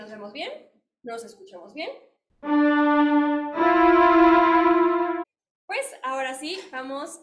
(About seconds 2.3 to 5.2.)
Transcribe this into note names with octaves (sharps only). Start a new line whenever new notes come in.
D4
E4 F4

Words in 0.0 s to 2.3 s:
nos vemos bien, nos escuchamos bien.